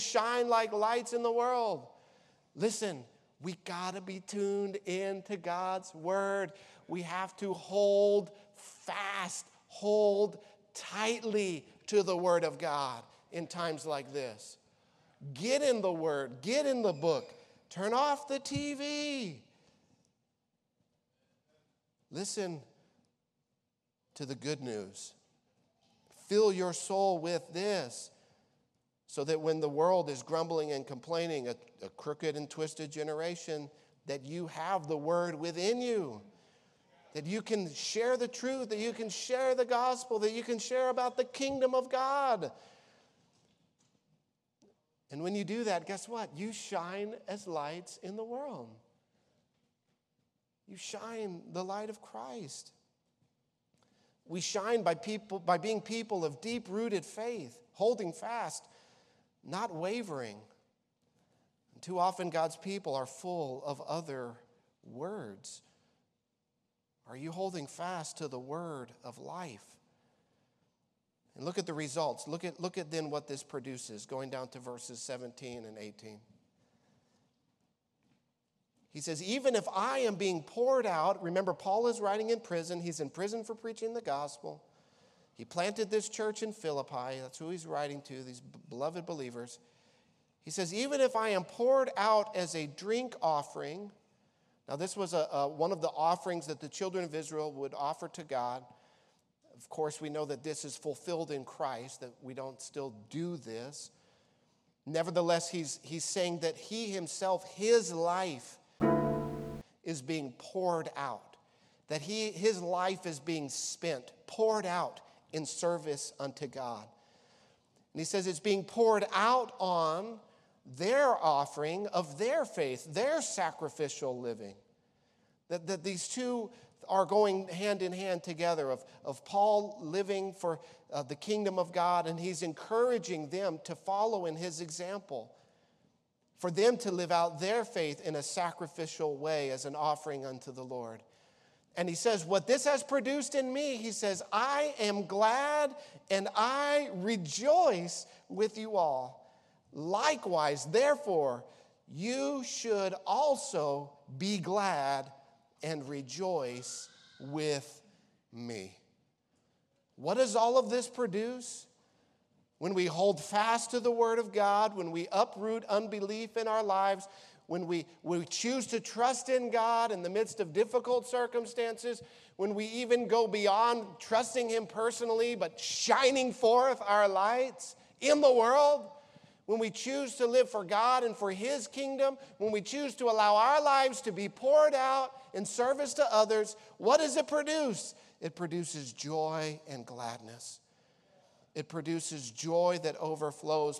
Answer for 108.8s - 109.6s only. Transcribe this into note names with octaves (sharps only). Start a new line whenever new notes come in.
D3 A3 A#3 E4 F4 B4